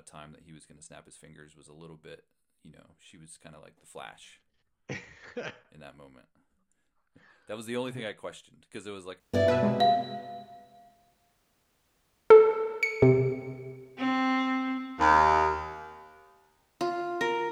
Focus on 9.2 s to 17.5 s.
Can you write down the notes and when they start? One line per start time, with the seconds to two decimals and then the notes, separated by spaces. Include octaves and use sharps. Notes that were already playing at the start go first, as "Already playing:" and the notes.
9.33 G2 B3 E4 D5
9.48 B2 B4 E5
9.63 C3 G#3
9.80 F5
12.30 A4
12.83 C#7
13.02 C3
13.98 C4
15.00 D#2
16.81 F4
17.21 A#4